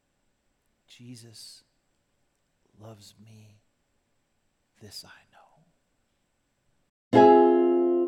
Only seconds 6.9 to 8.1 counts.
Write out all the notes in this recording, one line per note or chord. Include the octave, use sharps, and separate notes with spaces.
C4 E4 F4 G#4 E5 G#5